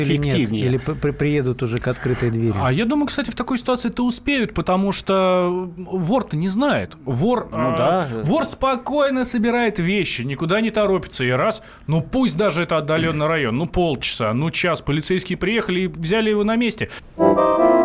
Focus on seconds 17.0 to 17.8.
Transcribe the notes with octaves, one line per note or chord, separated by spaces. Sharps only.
G2 F3 G3 E4
D#4 C5 D#5 D6
A#3 C4 E4 F4 E5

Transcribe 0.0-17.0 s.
или нет? эффективнее. Или при- при- приедут уже к открытой двери? А я думаю, кстати, в такой ситуации-то успеют, потому что вор-то не знает. Вор, Ну а, да. вор спокойно собирает вещи, никуда не торопится. И раз, ну пусть даже это отдаленный район, ну полчаса, ну час, полицейские приехали и взяли его на месте.